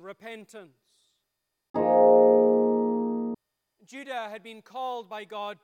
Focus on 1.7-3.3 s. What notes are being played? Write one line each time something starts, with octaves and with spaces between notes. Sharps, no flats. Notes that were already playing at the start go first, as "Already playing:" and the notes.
F3 A#3 D#4 G#4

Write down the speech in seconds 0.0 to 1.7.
repentance.